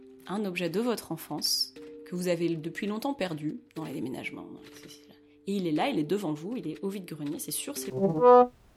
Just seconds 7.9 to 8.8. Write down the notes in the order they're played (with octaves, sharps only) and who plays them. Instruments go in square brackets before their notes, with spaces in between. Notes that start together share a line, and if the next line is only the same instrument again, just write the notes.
[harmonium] C3
G3
E3
D#3
B3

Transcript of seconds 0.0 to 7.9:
un objet de votre enfance que vous avez depuis longtemps perdu dans les déménagements, et il est là, il est devant vous, il est au vide-grenier, c'est sûr, c'est